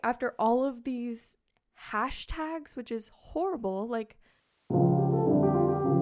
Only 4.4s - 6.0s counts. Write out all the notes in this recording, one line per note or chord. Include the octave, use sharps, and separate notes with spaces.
C#2 C#3 F3
G4
A4
F2 D3 G3 E4
G4
F4
G4
C#3 F3